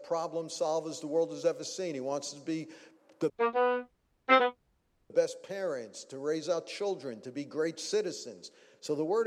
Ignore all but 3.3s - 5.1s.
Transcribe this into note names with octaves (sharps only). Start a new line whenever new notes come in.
A#3
B3
C4
B3